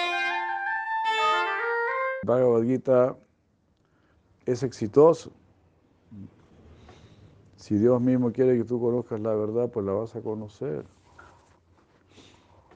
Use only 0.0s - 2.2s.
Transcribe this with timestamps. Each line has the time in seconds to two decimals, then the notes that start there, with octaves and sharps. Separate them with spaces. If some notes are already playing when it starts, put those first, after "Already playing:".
Already playing: F4
0.12 G5
0.31 A5
0.49 G5
0.67 A5
0.85 A5
1.04 A4 A5
1.18 D#5
1.33 F4
1.46 G4
1.60 A#4
1.88 C5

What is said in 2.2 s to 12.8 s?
Bhagavad Gita es exitoso. Si Dios mismo quiere que tú conozcas la verdad, pues la vas a conocer.